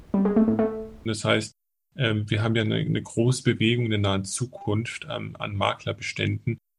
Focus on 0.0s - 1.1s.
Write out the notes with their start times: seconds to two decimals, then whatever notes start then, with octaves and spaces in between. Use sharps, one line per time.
0.14 G3
0.25 G#3
0.36 A3
0.48 A2
0.59 A3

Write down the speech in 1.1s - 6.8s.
Das heißt, ähm, wir haben ja eine, eine, große Bewegung in der nahen Zukunft ähm, an Maklerbeständen,